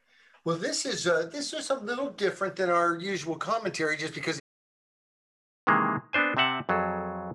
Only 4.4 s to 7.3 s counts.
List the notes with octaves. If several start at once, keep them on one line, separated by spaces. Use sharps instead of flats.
C3 D#3 E3 G#3 A#3
B3 C4 D4 C5 G#5
C3 C4 E5 F#5 A5
F2 F#3 G#4 A4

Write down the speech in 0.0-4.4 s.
Well, this is uh, this is a little different than our usual commentary, just because